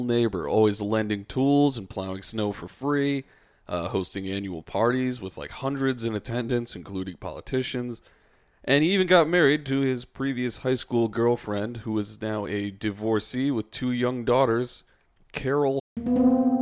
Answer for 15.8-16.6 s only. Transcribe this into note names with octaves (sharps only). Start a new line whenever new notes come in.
A#3
B3
C4